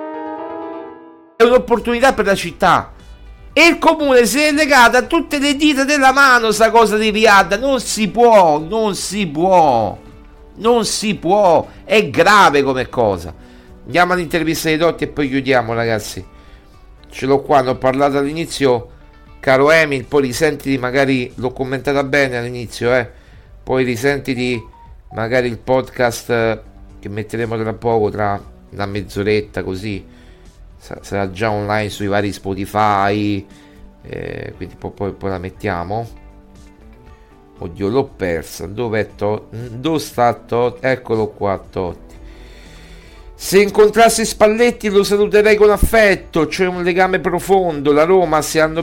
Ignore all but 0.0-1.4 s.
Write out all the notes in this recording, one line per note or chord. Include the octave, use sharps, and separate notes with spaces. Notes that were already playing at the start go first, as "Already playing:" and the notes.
Already playing: D#4 G4 A4
G#4 A#4
G#4
E4 G4 A4
G#4 A#4
G4 A4
G4 A4